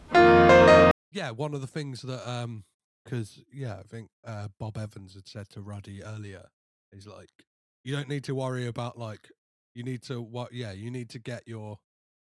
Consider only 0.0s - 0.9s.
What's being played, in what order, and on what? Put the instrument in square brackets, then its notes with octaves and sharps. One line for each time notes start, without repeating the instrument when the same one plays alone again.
[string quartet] F2 D#3 A#3 D#4 [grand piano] F4
[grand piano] C5
D#5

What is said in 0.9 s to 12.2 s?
yeah, one of the things that um, because yeah, I think uh, Bob Evans had said to Ruddy earlier, he's like, you don't need to worry about like, you need to what? Yeah, you need to get your,